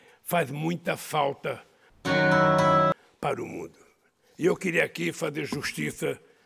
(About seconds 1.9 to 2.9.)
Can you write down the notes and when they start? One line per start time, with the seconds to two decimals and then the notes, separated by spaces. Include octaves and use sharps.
2.05 F#2 D#3 F#3 F#4
2.31 E4
2.58 E4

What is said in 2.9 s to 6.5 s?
para o mundo. E eu queria aqui fazer justiça